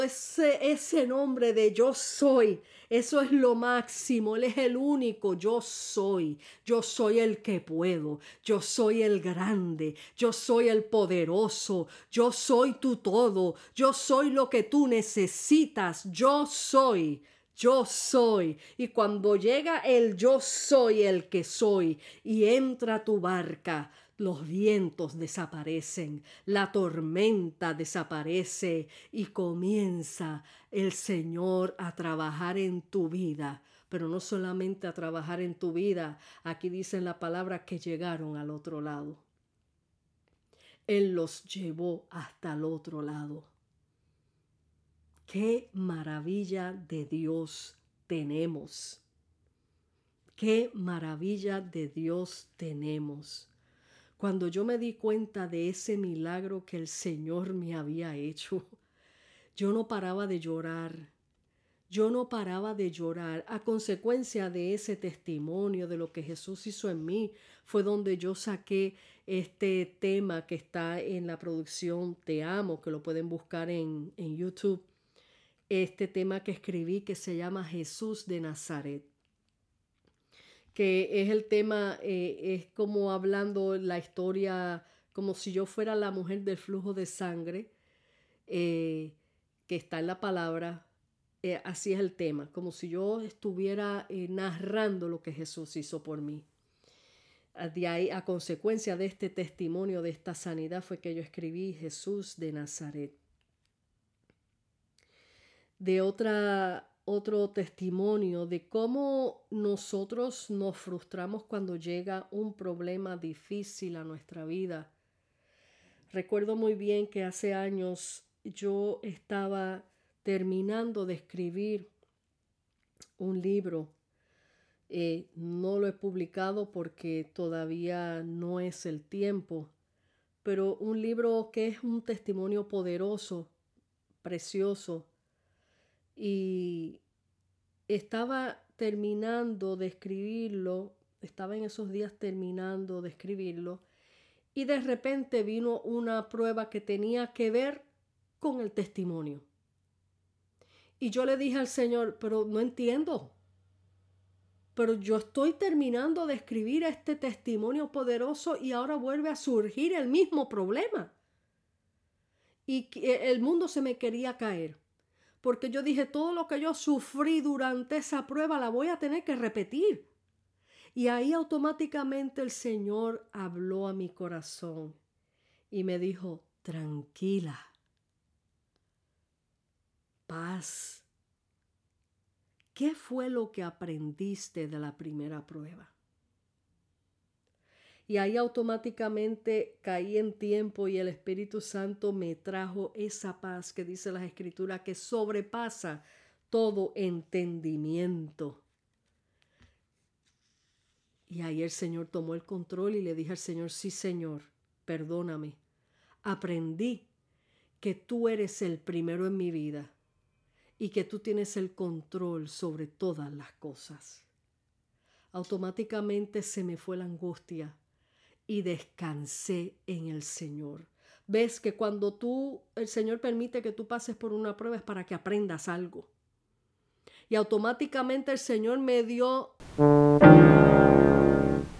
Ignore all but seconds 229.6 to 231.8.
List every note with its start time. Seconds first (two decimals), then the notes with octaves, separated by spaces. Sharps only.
229.79 D3
230.21 C#2 D#3 F3 D4